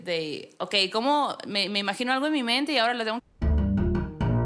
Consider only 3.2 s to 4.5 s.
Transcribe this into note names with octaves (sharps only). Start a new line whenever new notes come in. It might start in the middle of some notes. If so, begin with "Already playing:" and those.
D2
G2
D#1
D#3
A#1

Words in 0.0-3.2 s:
de ok, ¿cómo me, me imagino algo en mi mente y ahora lo tengo